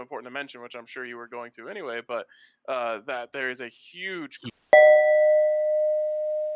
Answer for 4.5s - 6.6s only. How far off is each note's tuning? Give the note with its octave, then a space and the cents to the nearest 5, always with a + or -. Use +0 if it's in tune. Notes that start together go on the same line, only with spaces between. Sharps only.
D#5 -30